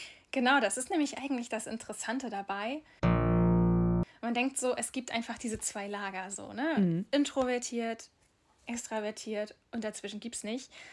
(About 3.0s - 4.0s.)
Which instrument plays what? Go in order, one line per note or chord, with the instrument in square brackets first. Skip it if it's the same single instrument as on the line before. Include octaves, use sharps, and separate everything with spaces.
[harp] A#1